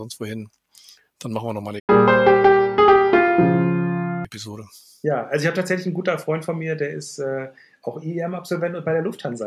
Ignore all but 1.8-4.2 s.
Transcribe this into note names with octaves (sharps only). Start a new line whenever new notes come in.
A#2 G3 G#4
C5
G4
G4
G#4
G4
F4
C#3 F3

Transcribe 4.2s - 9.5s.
Episode. Ja, also ich habe tatsächlich einen guten Freund von mir, der ist äh, auch IEM-Absolvent und bei der Lufthansa.